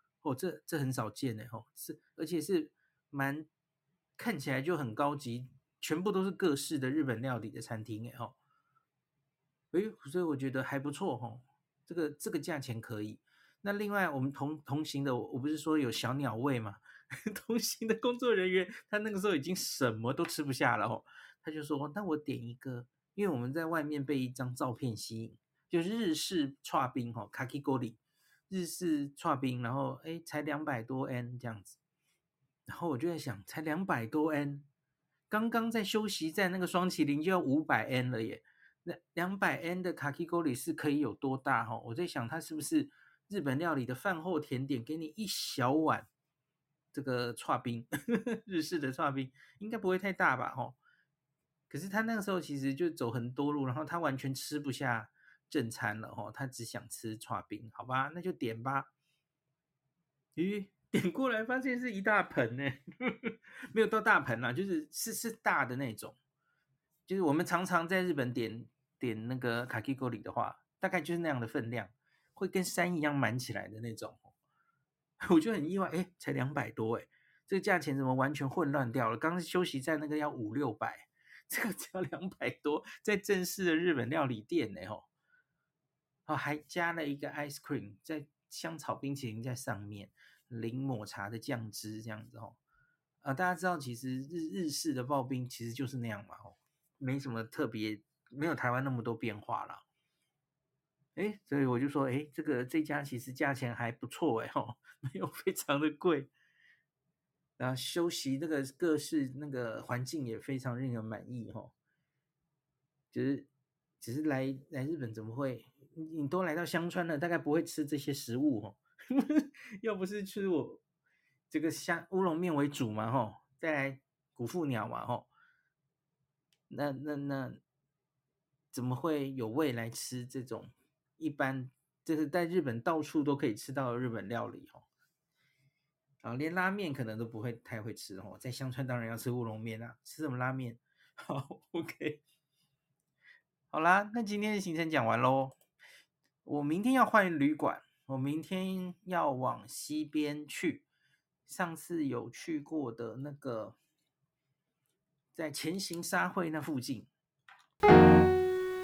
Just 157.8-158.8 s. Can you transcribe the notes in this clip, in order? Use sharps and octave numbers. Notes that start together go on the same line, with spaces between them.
G#4
F2 D#3 A#3 F#4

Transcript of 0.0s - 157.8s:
哦，这这很少见的哦，是而且是蛮看起来就很高级，全部都是各式的日本料理的餐厅哎哦，哎，所以我觉得还不错哦，这个这个价钱可以。那另外，我们同同行的，我不是说有小鸟胃嘛？同行的工作人员，他那个时候已经什么都吃不下了哦，他就说：“那我点一个，因为我们在外面被一张照片吸引，就是日式串冰哈，卡基锅里 日式串冰，然后哎，才两百多 N 这样子。然后我就在想，才两百多 N，刚刚在休息站那个双麒麟就要五百 N 了耶。那两百 N 的卡基锅里是可以有多大哈？我在想，它是不是？日本料理的饭后甜点，给你一小碗这个剉冰，日式的剉冰应该不会太大吧？吼，可是他那个时候其实就走很多路，然后他完全吃不下正餐了哦，他只想吃剉冰，好吧，那就点吧。咦，点过来发现是一大盆呢，没有到大盆啦，就是是是大的那种，就是我们常常在日本点点那个卡基锅里的话，大概就是那样的分量，会跟山一样满起来的那种。我就很意外，哎，才两百多，哎，这个价钱怎么完全混乱掉了？刚刚休息站那个要五六百，这个只要两百多，在正式的日本料理店呢，吼，哦，还加了一个 ice cream 在香草冰淇淋在上面，淋抹茶的酱汁这样子，哦，啊，大家知道其实日日式的刨冰其实就是那样嘛，哦，没什么特别，没有台湾那么多变化了。哎，所以我就说，哎，这个这家其实价钱还不错，哎吼， 没有非常的贵，然后休息那个各式那个环境也非常令人满意，吼，就是只是来来日本怎么会？你都来到香川了，大概不会吃这些食物，吼，要不是吃我这个香乌龙面为主嘛，吼，再来古富鸟嘛，吼，那那那怎么会有胃来吃这种？一般就是在日本到处都可以吃到的日本料理哦，啊，连拉面可能都不会太会吃哦，在香川当然要吃乌龙面啊，吃什么拉面？好，OK，好啦，那今天的行程讲完喽。我明天要换旅馆，我明天要往西边去，上次有去过的那个，在前行沙会那附近，